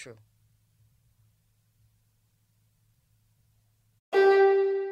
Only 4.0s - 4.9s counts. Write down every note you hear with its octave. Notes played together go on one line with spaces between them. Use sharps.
G4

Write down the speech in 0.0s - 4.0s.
true.